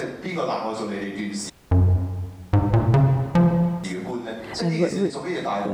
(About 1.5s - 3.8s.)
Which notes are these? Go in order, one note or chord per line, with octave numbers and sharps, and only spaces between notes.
F#2
G#2
A#2
C#3
F3